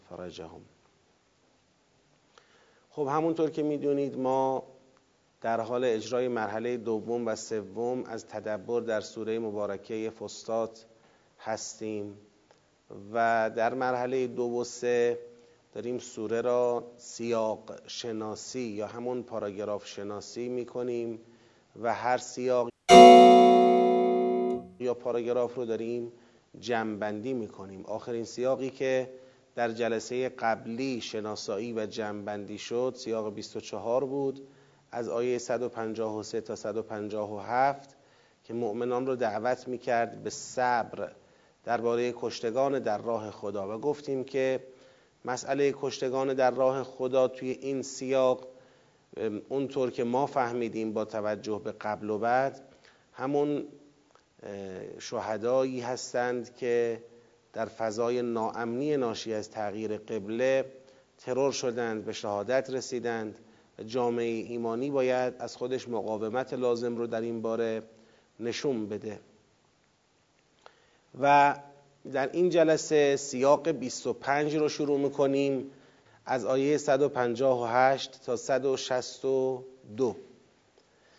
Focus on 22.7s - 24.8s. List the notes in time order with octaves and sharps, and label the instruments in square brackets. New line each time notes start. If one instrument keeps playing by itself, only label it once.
[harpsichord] F#3 A3 B3 F#4 F5 F#5